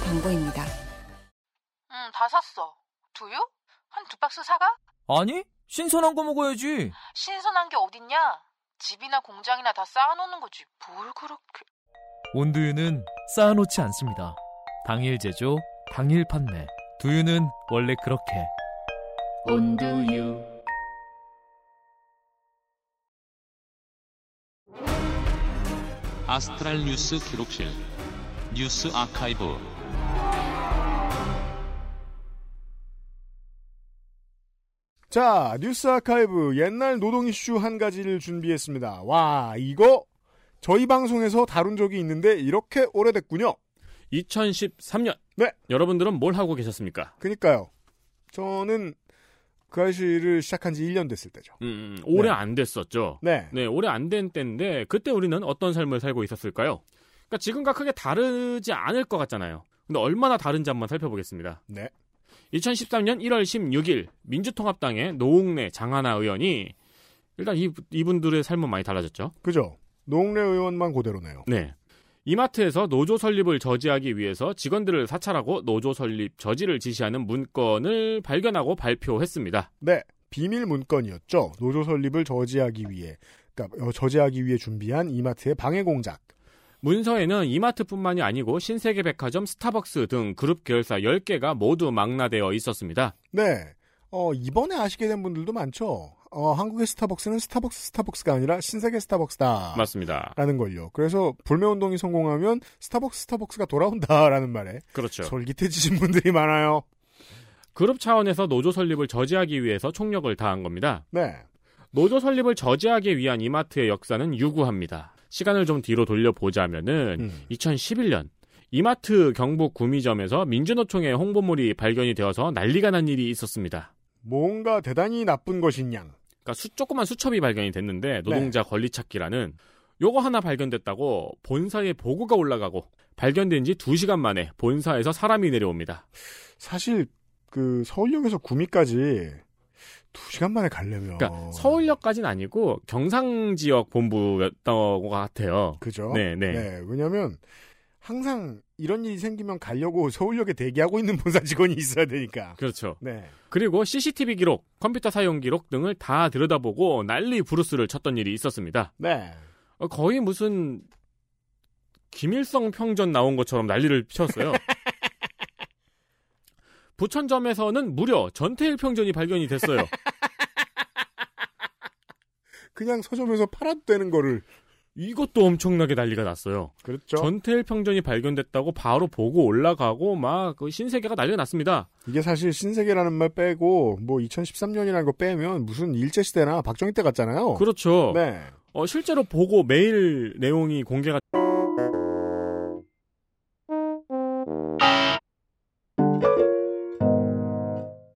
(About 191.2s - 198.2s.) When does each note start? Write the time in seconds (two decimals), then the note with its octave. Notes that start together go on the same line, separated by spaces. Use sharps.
191.34 F#3 D#4 F4 B5
191.77 B2
191.93 F2
193.70 D#4
194.10 C4
194.46 D#2
194.81 C#4 E4 A#4 G5 G#5 D#6
195.98 D3 G3
196.21 A4 B4 C#5 D6
196.36 F4 A#4 C#5
197.00 G#2 B2 D#3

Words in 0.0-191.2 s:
광고입니다. 응, 다 샀어. 두유? 한두 박스 사가? 아니, 신선한 거 먹어야지. 신선한 게 어딨냐? 집이나 공장이나 다 쌓아놓는 거지. 뭘 그렇게... 온두유는 쌓아놓지 않습니다. 당일 제조, 당일 판매. 두유는 원래 그렇게. 온두유. 아스트랄 뉴스 기록실 뉴스 아카이브 자, 뉴스 아카이브 옛날 노동 이슈 한 가지를 준비했습니다. 와, 이거 저희 방송에서 다룬 적이 있는데 이렇게 오래됐군요. 2013년. 네. 여러분들은 뭘 하고 계셨습니까? 그니까요. 저는 그 아시를 시작한 지 1년 됐을 때죠. 음, 오래 네. 안 됐었죠. 네. 네, 오래 안된 때인데 그때 우리는 어떤 삶을 살고 있었을까요? 그러니까 지금과 크게 다르지 않을 것 같잖아요. 근데 얼마나 다른지 한번 살펴보겠습니다. 네. 2013년 1월 16일 민주통합당의 노웅래 장하나 의원이 일단 이, 이분들의 삶은 많이 달라졌죠. 그죠. 노웅래 의원만 그대로네요. 네. 이마트에서 노조 설립을 저지하기 위해서 직원들을 사찰하고 노조 설립 저지를 지시하는 문건을 발견하고 발표했습니다. 네. 비밀 문건이었죠. 노조 설립을 저지하기 위해, 그러니까 어, 저지하기 위해 준비한 이마트의 방해 공작. 문서에는 이마트뿐만이 아니고 신세계백화점, 스타벅스 등 그룹 계열사 10개가 모두 망라되어 있었습니다. 네. 어, 이번에 아시게 된 분들도 많죠. 어, 한국의 스타벅스는 스타벅스 스타벅스가 아니라 신세계 스타벅스다. 맞습니다. 라는 걸요. 그래서 불매운동이 성공하면 스타벅스 스타벅스가 돌아온다라는 말에 그렇죠. 솔깃해지신 분들이 많아요. 그룹 차원에서 노조 설립을 저지하기 위해서 총력을 다한 겁니다. 네. 노조 설립을 저지하기 위한 이마트의 역사는 유구합니다. 시간을 좀 뒤로 돌려보자면은 음. 2011년 이마트 경북 구미점에서 민주노총의 홍보물이 발견이 되어서 난리가 난 일이 있었습니다. 뭔가 대단히 나쁜 것인 양. 그러니까 수, 조그만 수첩이 발견이 됐는데 노동자 권리 찾기라는 요거 하나 발견됐다고 본사에 보고가 올라가고 발견된 지 2시간 만에 본사에서 사람이 내려옵니다. 사실 그 서울역에서 구미까지 두 시간 만에 가려면 그러니까 서울역까지는 아니고 경상 지역 본부였던 것 같아요. 그죠? 네, 네. 왜냐하면 항상 이런 일이 생기면 가려고 서울역에 대기하고 있는 본사 직원이 있어야 되니까. 그렇죠. 네. 그리고 CCTV 기록, 컴퓨터 사용 기록 등을 다 들여다보고 난리 부르스를 쳤던 일이 있었습니다. 네. 어, 거의 무슨 김일성 평전 나온 것처럼 난리를 피웠어요. 부천점에서는 무려 전태일 평전이 발견이 됐어요. 그냥 서점에서 팔아도 되는 거를 이것도 엄청나게 난리가 났어요. 그렇죠. 전태일 평전이 발견됐다고 바로 보고 올라가고 막그 신세계가 난리가 났습니다. 이게 사실 신세계라는 말 빼고 뭐 2013년이라는 거 빼면 무슨 일제 시대나 박정희 때 같잖아요. 그렇죠. 네. 어, 실제로 보고 메일 내용이 공개가